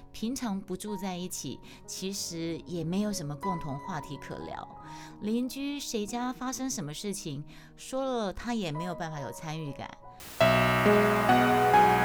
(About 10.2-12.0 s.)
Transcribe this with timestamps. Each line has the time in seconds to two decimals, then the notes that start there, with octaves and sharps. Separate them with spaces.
10.41 B1 E5
10.86 G#3
11.29 B2 F#5
11.73 B1 G#5